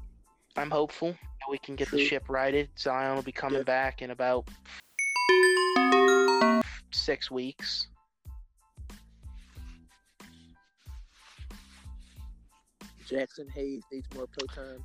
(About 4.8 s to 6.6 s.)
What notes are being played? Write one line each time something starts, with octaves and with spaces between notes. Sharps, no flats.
C#7
B5
F#4
A6
C6
C4
G4
F6
A#5
A#3